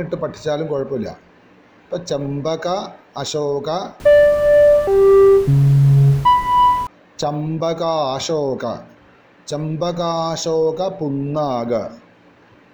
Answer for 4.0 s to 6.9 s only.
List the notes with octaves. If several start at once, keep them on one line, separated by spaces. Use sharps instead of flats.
D5
G4
C#3
B5